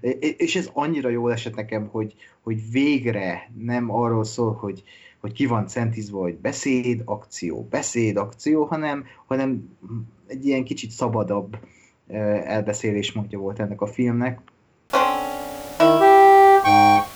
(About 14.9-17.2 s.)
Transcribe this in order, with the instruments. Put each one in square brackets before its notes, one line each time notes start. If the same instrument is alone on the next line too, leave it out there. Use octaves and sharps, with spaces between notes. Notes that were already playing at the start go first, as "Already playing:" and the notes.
[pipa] D3 C4 C#4
[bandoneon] D#3 [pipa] E4
[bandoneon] G4
G#2 G5 C#6